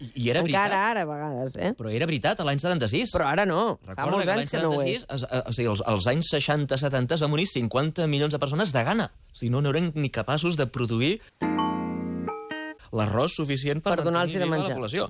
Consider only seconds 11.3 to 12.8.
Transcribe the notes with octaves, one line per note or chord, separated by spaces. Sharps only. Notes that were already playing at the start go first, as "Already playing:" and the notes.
F2 G#3 A#3 D#4
A5 C#6
A4 G#5
D#4